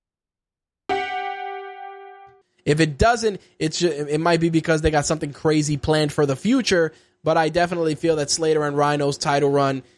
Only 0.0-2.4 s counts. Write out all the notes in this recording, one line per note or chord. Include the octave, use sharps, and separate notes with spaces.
G4 F#5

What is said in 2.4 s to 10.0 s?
If it doesn't, it's it might be because they got something crazy planned for the future. But I definitely feel that Slater and Rhino's title run